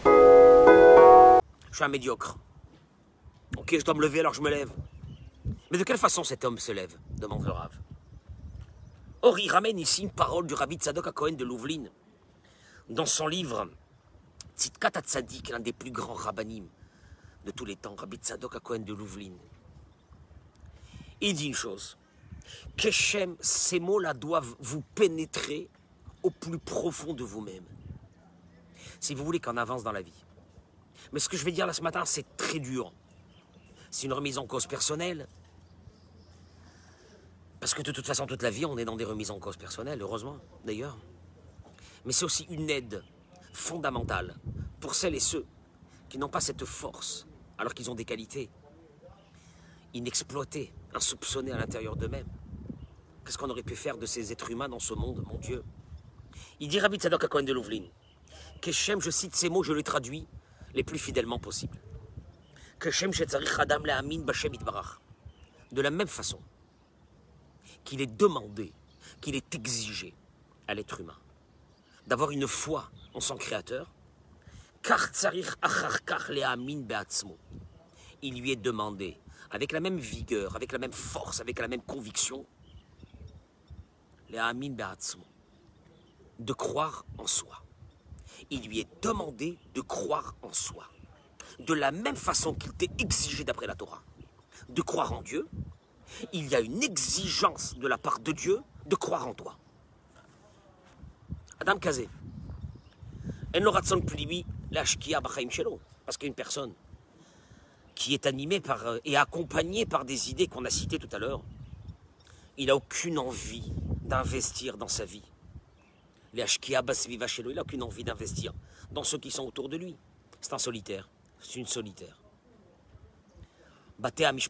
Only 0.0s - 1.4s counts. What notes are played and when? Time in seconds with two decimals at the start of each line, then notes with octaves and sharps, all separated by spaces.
0.05 F#3 C#4 E4 G#4 B4
0.66 F#3 C#4 E4 G#4 B4
0.96 F#4 A#4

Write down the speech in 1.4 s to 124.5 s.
je suis un médiocre. Ok, je dois me lever, alors je me lève. Mais de quelle façon cet homme se lève demande le Rav. Or, il ramène ici une parole du Rabbi Tzadok Cohen de Louveline. Dans son livre Tzitkat Tzadik, l'un des plus grands rabbinim de tous les temps, Rabbi Tzadok Cohen de Louveline. Il dit une chose. Keshem, ces mots-là doivent vous pénétrer au plus profond de vous-même si vous voulez qu'on avance dans la vie. Mais ce que je vais dire là ce matin, c'est très dur. C'est une remise en cause personnelle. Parce que de toute façon, toute la vie, on est dans des remises en cause personnelles, heureusement d'ailleurs. Mais c'est aussi une aide fondamentale pour celles et ceux qui n'ont pas cette force, alors qu'ils ont des qualités inexploitées, insoupçonnées à l'intérieur d'eux-mêmes. Qu'est-ce qu'on aurait pu faire de ces êtres humains dans ce monde, mon Dieu? Il dit Rabbi Tzadok Cohen de Louvline Keshem, je cite ces mots, je les traduis les plus fidèlement possible. Keshem De la même façon qu'il est demandé, qu'il est exigé à l'être humain d'avoir une foi en son Créateur, il lui est demandé, avec la même vigueur, avec la même force, avec la même conviction, de croire en soi il lui est demandé de croire en soi. De la même façon qu'il t'est exigé d'après la Torah de croire en Dieu, il y a une exigence de la part de Dieu de croire en toi. Adam Kazé, parce qu'une personne qui est animée par euh, et accompagnée par des idées qu'on a citées tout à l'heure, il n'a aucune envie d'investir dans sa vie les il n'a aucune envie d'investir dans ceux qui sont autour de lui. C'est un solitaire. C'est une solitaire. Baté